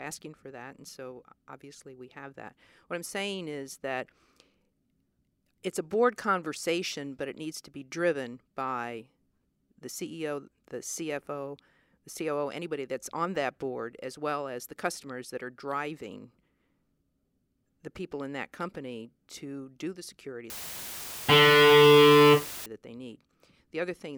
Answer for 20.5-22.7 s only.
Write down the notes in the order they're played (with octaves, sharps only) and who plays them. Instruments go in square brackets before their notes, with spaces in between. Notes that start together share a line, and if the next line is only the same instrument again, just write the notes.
[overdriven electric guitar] D3